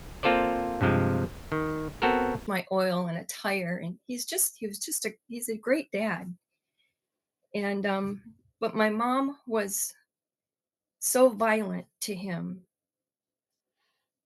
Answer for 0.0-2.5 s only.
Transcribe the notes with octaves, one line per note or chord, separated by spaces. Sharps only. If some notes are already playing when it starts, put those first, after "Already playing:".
A#3 C4 F4 A4 C5 D5
G2 C3 F3 G#3
D#3
B3 C4 F#4 A4 A#4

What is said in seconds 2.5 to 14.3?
my oil and a tire. And he's just, he was just a, he's a great dad. And, um, but my mom was so violent to him.